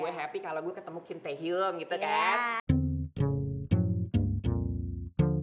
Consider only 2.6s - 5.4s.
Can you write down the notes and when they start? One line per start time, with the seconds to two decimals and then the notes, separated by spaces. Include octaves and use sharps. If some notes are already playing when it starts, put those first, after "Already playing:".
2.69 E2 D3 C4
3.16 F1 A2 C#3
3.71 F#2 A2 F3 F#3
4.14 C#2 G2 A#3
4.44 C2 F2 A#2
5.19 D#2 D3 F3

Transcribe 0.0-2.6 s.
gue happy kalau gue ketemu Kim Tae Hyung gitu Yeah. kan